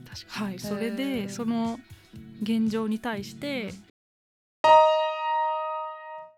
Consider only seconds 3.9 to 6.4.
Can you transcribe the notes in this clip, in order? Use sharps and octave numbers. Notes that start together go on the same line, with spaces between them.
D#5 A#5